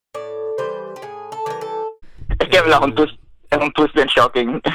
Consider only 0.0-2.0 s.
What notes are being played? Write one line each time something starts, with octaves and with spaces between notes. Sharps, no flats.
A2 D5
E3 G3 C5
G4
A2 G#4
A4
E3 G3 A#4
A4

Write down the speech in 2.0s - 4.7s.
Es que El- twist, es un twist bien shocking.